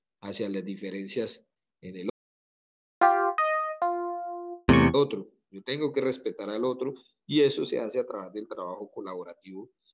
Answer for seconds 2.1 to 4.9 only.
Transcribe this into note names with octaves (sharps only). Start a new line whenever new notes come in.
F4 G4
D#5
F4
E2 A2 C3 C#6